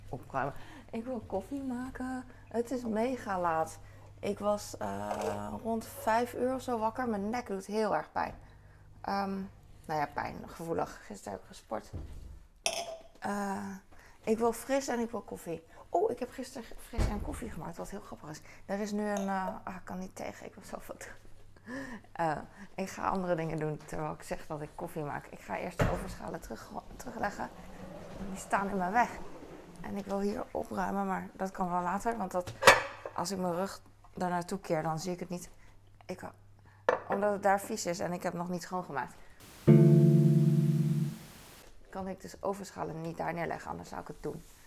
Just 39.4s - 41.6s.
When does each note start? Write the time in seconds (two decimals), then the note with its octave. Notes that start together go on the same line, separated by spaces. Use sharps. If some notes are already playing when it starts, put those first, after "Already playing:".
39.67 D3 E3 F3 A3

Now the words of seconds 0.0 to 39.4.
Opruimen. Ik wil koffie maken. Het is mega laat. Ik was uh, rond 5 uur of zo wakker. Mijn nek doet heel erg pijn. Um, nou ja, pijn, gevoelig. Gisteren heb ik gesport. Ik wil fris en ik wil koffie. Oh, ik heb gisteren fris en koffie gemaakt, wat heel grappig is. Er is nu een. Uh, ah, ik kan niet tegen, ik wil zoveel. Uh, ik ga andere dingen doen terwijl ik zeg dat ik koffie maak. Ik ga eerst de overschalen terug, terugleggen. Die staan in mijn weg. En ik wil hier opruimen, maar dat kan wel later. Want dat, als ik mijn rug daar naartoe keer, dan zie ik het niet. Ik, omdat het daar vies is en ik heb nog niet schoongemaakt,